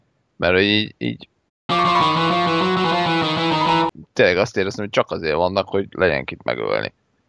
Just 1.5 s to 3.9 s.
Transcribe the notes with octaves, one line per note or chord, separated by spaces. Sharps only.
F3 D6
C#6
F3 C6
B5 C#6
D#3
E3
F3
E3
F#3
F#3
E3
F3
E3
D#3
E3
D#3 A#5
B5
E3 G#5 A#5